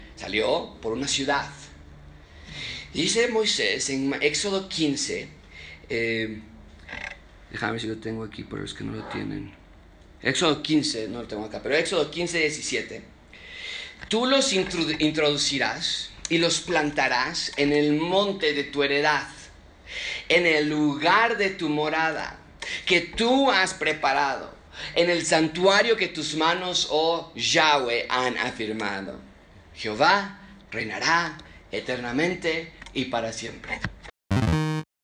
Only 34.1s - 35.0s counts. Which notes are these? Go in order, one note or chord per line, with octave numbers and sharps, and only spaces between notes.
G2
C3
A2
E2
D#3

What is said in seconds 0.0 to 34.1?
salió por una ciudad. Dice Moisés en Éxodo 15, eh, déjame ver si lo tengo aquí, pero es que no lo tienen. Éxodo 15, no lo tengo acá, pero Éxodo 15, 17. Tú los introducirás y los plantarás en el monte de tu heredad, en el lugar de tu morada, que tú has preparado, en el santuario que tus manos, oh Yahweh, han afirmado. Jehová reinará eternamente y para siempre.